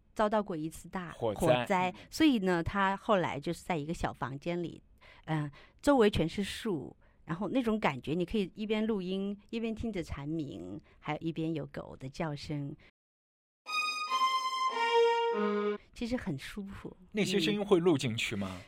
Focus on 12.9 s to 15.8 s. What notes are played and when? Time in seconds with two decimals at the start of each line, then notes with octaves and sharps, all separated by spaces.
13.68 D#6
14.09 C6
14.72 A#4
15.33 G#3